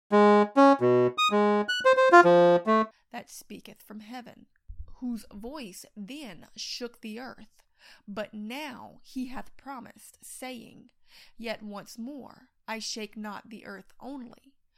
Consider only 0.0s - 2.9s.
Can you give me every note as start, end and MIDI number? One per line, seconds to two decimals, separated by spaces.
0.12 0.43 56
0.57 0.73 61
0.81 1.07 47
1.18 1.28 87
1.31 1.61 56
1.69 1.80 90
1.85 1.92 72
1.97 2.09 72
2.12 2.21 65
2.25 2.56 53
2.66 2.82 57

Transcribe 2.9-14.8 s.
that speaketh from heaven, whose voice then shook the earth? But now he hath promised, saying, Yet once more I shake not the earth only,